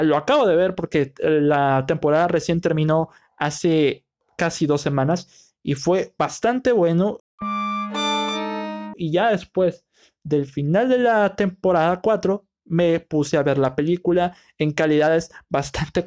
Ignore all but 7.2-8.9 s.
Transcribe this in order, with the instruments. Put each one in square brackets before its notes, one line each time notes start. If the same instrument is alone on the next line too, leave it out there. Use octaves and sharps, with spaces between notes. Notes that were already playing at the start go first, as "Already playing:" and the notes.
[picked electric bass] G#3 [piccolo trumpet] D6
[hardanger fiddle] D4 D6 [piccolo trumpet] A4
[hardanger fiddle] D#4